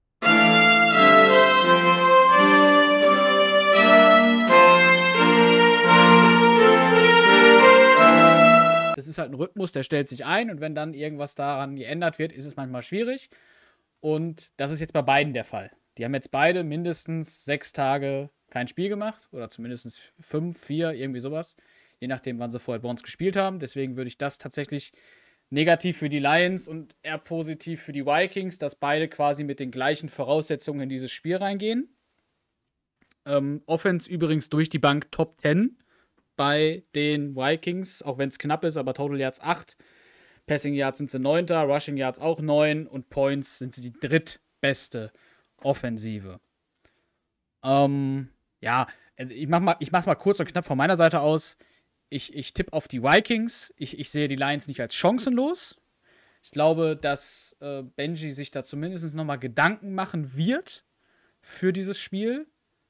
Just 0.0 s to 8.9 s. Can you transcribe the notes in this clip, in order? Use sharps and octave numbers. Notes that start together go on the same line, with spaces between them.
E3 A3 D4 F5
D3 G3 C4 E5
C5
F3 C4
C5
G3 D4 D5
G3 C4 D5
G3 A#3 D4 E5
F3 C4 C5
F3 A#3 D4 A#4
F3 A#3 D4 A#4
A#4
F3 C4 A4
A#4
G3 A#3 D4
C5
E3 A#3 D4 E5